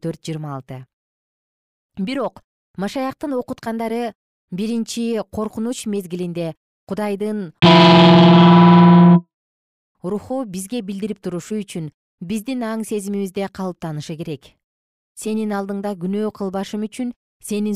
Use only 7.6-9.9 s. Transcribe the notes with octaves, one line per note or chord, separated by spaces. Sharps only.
F3 E4